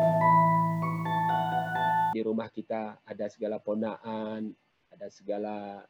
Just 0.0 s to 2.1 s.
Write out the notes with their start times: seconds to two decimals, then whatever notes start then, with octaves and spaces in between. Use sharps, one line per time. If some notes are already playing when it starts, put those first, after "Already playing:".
Already playing: A2 E3 B3 E5 A5
0.21 B5
0.82 C#6
1.05 A5
1.29 F#5
1.52 F#5
1.75 A5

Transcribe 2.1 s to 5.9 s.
di rumah kita ada segala ponaan, ada segala